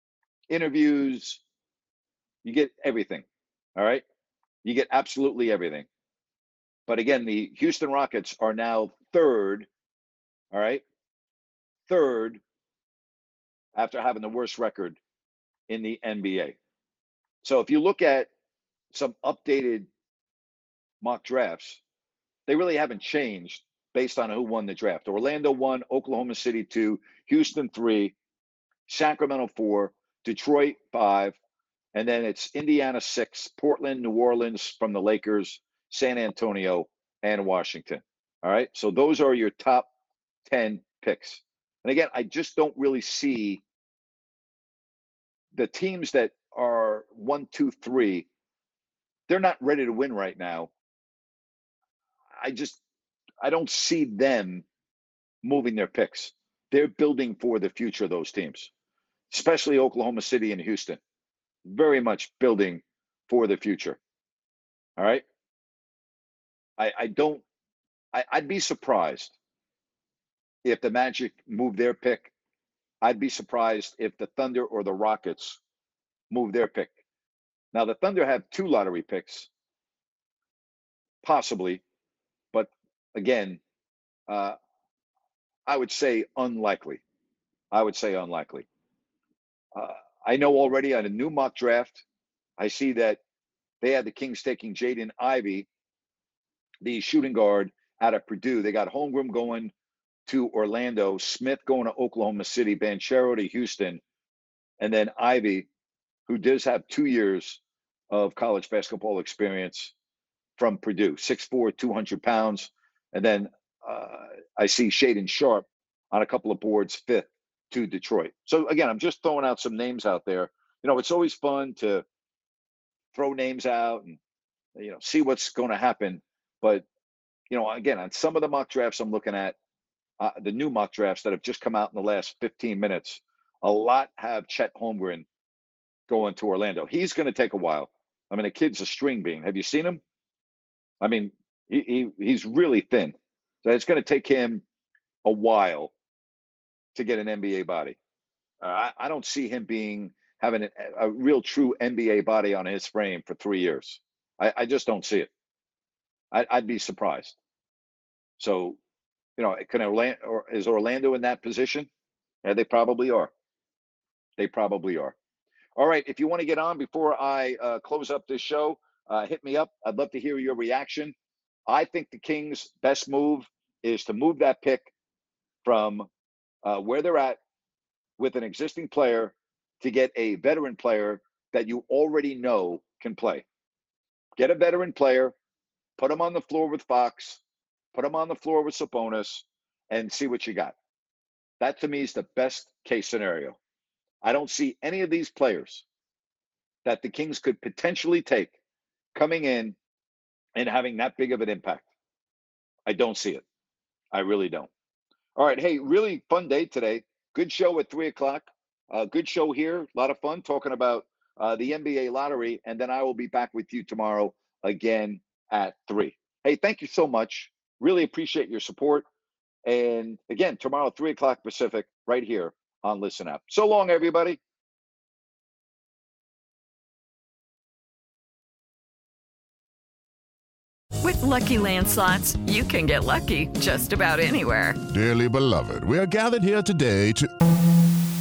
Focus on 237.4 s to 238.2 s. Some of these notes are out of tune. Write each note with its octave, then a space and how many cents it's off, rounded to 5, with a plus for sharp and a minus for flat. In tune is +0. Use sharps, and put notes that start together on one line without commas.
F3 -45